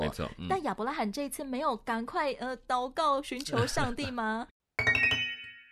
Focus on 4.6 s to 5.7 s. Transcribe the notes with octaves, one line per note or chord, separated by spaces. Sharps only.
C#7
A#6
E7
D#7
F#7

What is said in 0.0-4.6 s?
没错，嗯、但亚伯拉罕这一次没有赶快呃祷告寻求上帝吗？